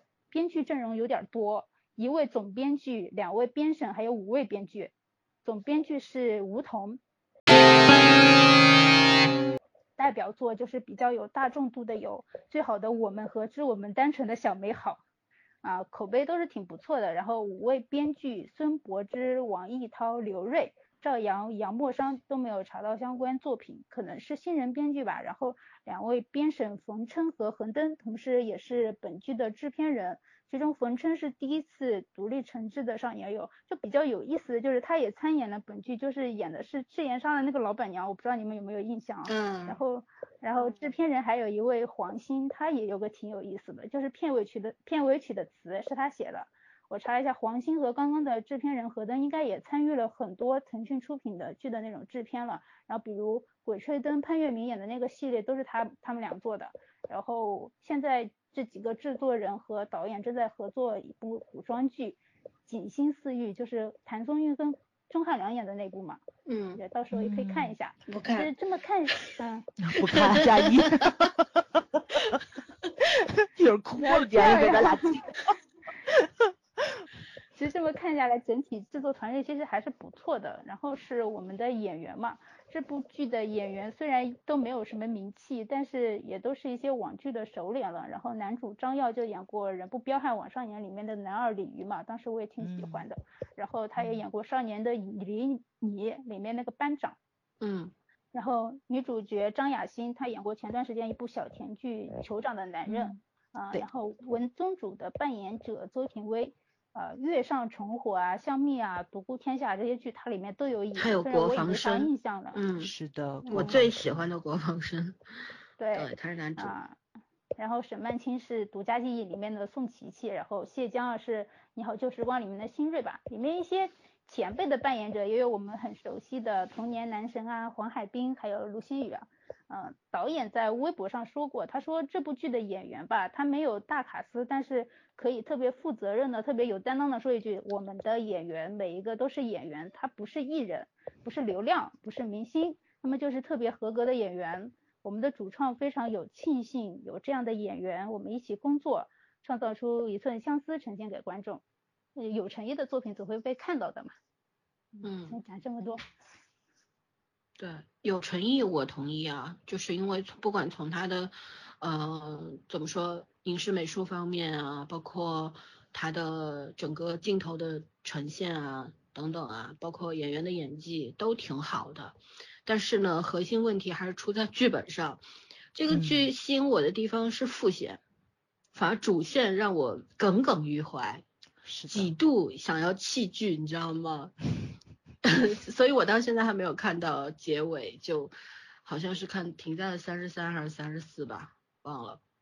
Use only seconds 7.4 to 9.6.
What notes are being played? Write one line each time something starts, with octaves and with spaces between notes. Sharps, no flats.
C3 D#3 A3 F#5
C#4 G#5